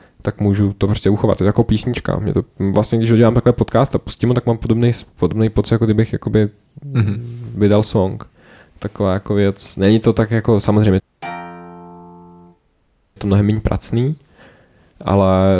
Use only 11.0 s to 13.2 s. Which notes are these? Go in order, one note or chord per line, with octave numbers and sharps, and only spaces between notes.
F2 G5 A#5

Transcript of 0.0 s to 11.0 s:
tak můžu to prostě uchovat. Je to jako písnička. Mě to, vlastně, když dělám takhle podcast a pustím ho, tak mám podobný, podobný pocit, jako kdybych jakoby Mhm. vydal song. Taková jako věc. Není to tak jako, samozřejmě je